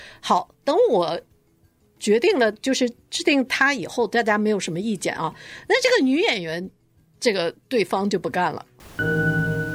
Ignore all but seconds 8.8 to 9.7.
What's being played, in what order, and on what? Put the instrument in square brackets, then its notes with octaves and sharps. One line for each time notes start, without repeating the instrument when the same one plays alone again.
[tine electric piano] A1 [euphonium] D#3 [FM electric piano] F#6